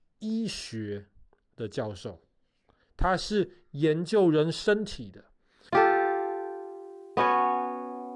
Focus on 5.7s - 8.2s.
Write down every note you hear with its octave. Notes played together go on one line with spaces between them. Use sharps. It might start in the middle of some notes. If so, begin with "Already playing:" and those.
F4 G4 A4
B3 C#4 F#4 C#5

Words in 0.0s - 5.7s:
医学的教授。他是研究人身体的，